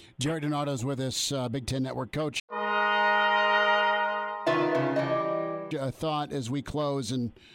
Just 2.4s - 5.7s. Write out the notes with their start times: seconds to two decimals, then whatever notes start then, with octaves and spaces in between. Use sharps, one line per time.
2.52 G#3 A#4 D#5 A#5 C6
4.46 D#3 F4 B4 E5
4.75 C#3
4.96 E3 G3 D#5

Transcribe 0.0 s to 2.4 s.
Jerry DiNardo's with us, uh, Big Ten Network coach.